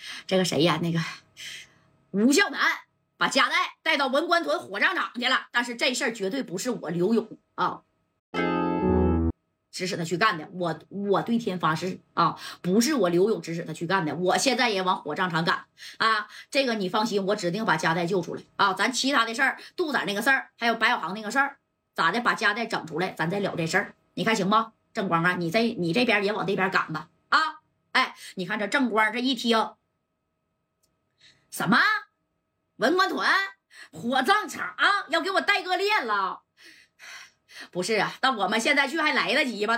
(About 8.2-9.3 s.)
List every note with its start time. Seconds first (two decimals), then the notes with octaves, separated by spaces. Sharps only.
8.34 F2 D#4 G#4 A4
8.82 E2 F#3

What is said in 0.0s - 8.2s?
这个谁呀？那个吴孝南把家带带到文官屯火葬场去了，但是这事儿绝对不是我刘勇啊。